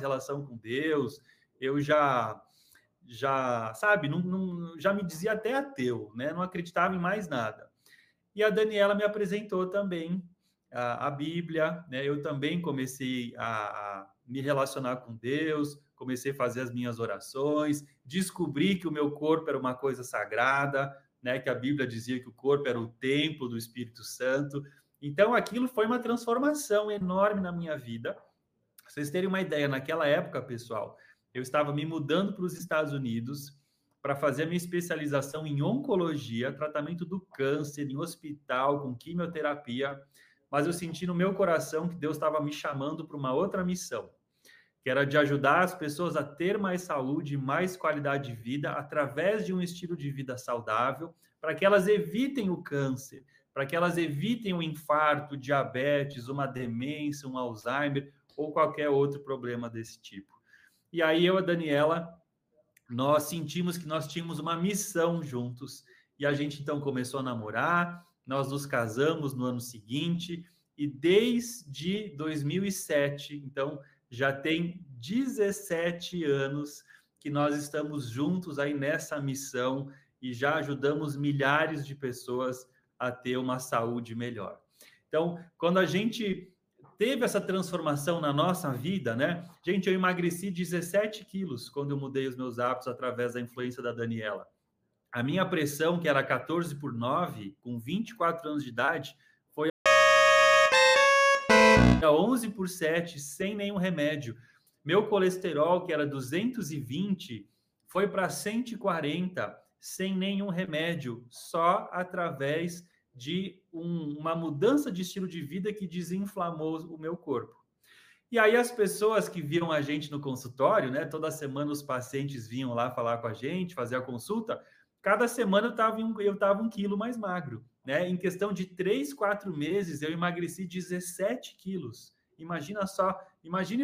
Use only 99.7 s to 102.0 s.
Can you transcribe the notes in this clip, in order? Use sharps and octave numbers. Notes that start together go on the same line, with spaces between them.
C#5 D#5
C5 A5 A#6
C#5
A3 B4 C5
B1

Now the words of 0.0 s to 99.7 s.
relação com Deus, eu já, já sabe, não, não, já me dizia até ateu, né? não acreditava em mais nada. E a Daniela me apresentou também a, a Bíblia, né? eu também comecei a, a me relacionar com Deus, comecei a fazer as minhas orações, descobri que o meu corpo era uma coisa sagrada, né, que a Bíblia dizia que o corpo era o templo do Espírito Santo. Então, aquilo foi uma transformação enorme na minha vida. Pra vocês terem uma ideia, naquela época, pessoal, eu estava me mudando para os Estados Unidos para fazer a minha especialização em oncologia, tratamento do câncer, em hospital, com quimioterapia, mas eu senti no meu coração que Deus estava me chamando para uma outra missão que era de ajudar as pessoas a ter mais saúde, mais qualidade de vida através de um estilo de vida saudável, para que elas evitem o câncer, para que elas evitem um infarto, diabetes, uma demência, um Alzheimer ou qualquer outro problema desse tipo. E aí eu e a Daniela, nós sentimos que nós tínhamos uma missão juntos e a gente então começou a namorar, nós nos casamos no ano seguinte e desde 2007, então já tem 17 anos que nós estamos juntos aí nessa missão e já ajudamos milhares de pessoas a ter uma saúde melhor. Então, quando a gente teve essa transformação na nossa vida, né? Gente, eu emagreci 17 quilos quando eu mudei os meus hábitos através da influência da Daniela. A minha pressão, que era 14 por 9, com 24 anos de idade, foi